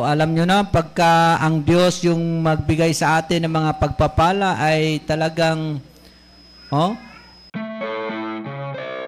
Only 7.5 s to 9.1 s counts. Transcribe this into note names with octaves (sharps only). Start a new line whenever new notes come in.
A3
A4 C#5
A3 E4
C#3
C5 D5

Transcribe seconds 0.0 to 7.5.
alam nyo na, pagka ang Diyos yung magbigay sa atin ng mga pagpapala ay talagang, oh,